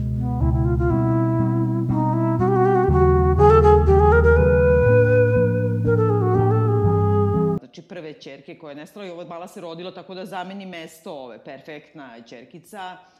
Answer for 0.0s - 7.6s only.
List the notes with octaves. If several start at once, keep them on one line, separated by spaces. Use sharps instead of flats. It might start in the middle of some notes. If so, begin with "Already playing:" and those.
Already playing: C#2 B2 G#3
B3
C#2 B2 G#3 E4
E4
F4
F4
B2 G3 C4 E4
B2 G3 C4
B2 G3 C4 D#4
E4
B2 G3 C4 F#4
G4
F#4
G4
F#4
G4
D#2 C#3 F#3 A3 F#4
D#2 C#3 F#3 A3 G#4
A4
G#4
D#2 C#3 F#3 A3 G4
G#4
A#4
A#4
D#2 C#3 F#3 A3 B4
A2 F3 A#3 D4
A2 F3 A#3 D4
A2 F3 A#3 D4 A#4
A4
G#4
F#4
A2 F3 A#3 D4 G4
A4
G#4
G2 E3 G3 C4
E3 G3 C4